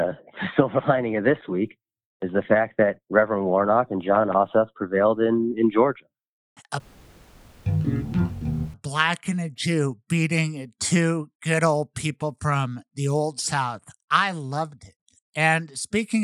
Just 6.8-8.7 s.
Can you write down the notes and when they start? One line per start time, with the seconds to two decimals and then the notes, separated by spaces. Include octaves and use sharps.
7.66 G2 D#3
7.84 F#1 A#2 C#3 D4
7.99 D#1 D2
8.14 E2 G2 B2 F3
8.29 F#1
8.41 E1 D#2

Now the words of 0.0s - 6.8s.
a silver lining of this week is the fact that Reverend Warnock and Jon Ossoff prevailed in, in Georgia. A